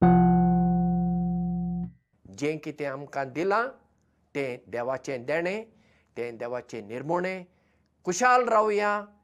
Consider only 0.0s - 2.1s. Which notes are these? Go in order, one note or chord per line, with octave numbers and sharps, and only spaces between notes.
C2 F3 F#5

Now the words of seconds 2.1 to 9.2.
जें कितें आमकां दिलां तें देवाचें देणें तें देवाचें निर्मोणें. खुशाल रावया